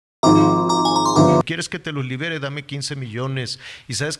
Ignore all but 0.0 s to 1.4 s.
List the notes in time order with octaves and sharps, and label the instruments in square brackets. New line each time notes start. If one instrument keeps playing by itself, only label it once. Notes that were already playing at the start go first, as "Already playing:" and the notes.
[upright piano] G#1 G#2 F3 [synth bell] A#5 D6
[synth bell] A#5 D6
G#5
A#5
C6
[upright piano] G1 D3 F3 [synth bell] A#5 D6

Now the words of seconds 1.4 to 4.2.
¿quieres que te los libere? Dame 15 millones. ¿Y sabes